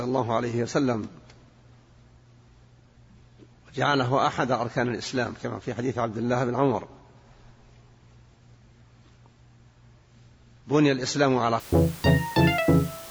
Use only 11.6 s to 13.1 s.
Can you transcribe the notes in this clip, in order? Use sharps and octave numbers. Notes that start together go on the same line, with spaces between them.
F2 C#3 E3
F2 C#3 E3 A#5
F2 C#3 E3 A5
F5
E5
F2 C#3 E3